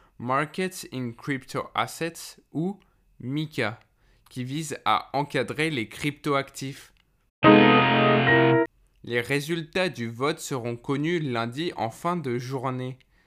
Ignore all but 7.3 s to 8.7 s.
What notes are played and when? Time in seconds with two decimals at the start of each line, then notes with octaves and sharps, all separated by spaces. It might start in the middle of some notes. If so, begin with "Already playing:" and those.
7.44 C3 G#3 B3 D#4 F4 A4
7.86 A3
8.27 E4 A#4 A#6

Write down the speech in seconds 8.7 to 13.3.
Les résultats du vote seront connus lundi en fin de journée.